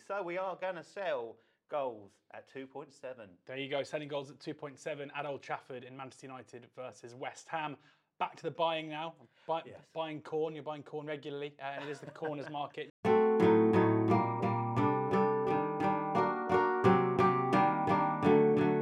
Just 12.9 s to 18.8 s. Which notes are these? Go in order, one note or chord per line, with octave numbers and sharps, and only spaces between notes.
A3 C4 F#4 A4
A2 F#3 A3 D#4
A2 F#3 A3 D#4
A#2 G3 A#3
A#2 G3 A#3
C3 G3 D4 A4
C3 G3 D4 A4
D#3 G3 D4
D#3 G3 D4
A#3 D4 F#4 A#4
A#3 D4 F#4 A#4
C3 F#3 C4 G4
C3 F#3 C4 G4
D#3 G3 A#3 D4
D#3 G3 A#3 D4
D3 F#3 A3
D3 F#3 A3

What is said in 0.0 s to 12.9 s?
So we are going to sell goals at 2.7. There you go, selling goals at 2.7 at Old Trafford in Manchester United versus West Ham. Back to the buying now. Buy, Yes. Buying corn, you're buying corn regularly, uh, and it is the corners market.